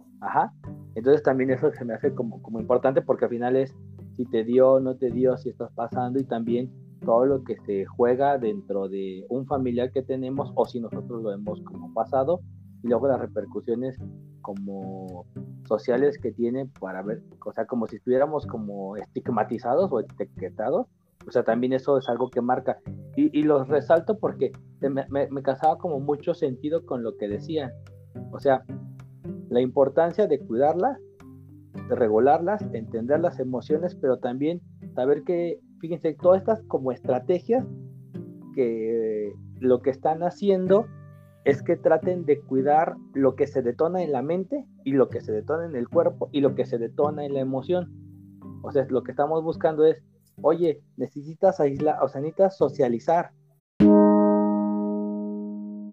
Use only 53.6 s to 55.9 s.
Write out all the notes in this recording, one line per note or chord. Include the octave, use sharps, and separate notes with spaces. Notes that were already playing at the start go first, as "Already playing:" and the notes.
G#3 D#4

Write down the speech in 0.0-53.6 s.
Ajá. Entonces también eso se me hace como, como importante porque al final es si te dio, no te dio, si estás pasando y también todo lo que se juega dentro de un familiar que tenemos o si nosotros lo hemos como pasado y luego las repercusiones como sociales que tiene para ver, o sea, como si estuviéramos como estigmatizados o etiquetados, o sea, también eso es algo que marca. Y, los resalto porque me, me, casaba como mucho sentido con lo que decían. O sea, la importancia de cuidarlas, de regularlas, entender las emociones, pero también saber que, fíjense, todas estas como estrategias que lo que están haciendo es que traten de cuidar lo que se detona en la mente y lo que se detona en el cuerpo y lo que se detona en la emoción. O sea, lo que estamos buscando es, oye, necesitas aislar, o sea, necesitas socializar,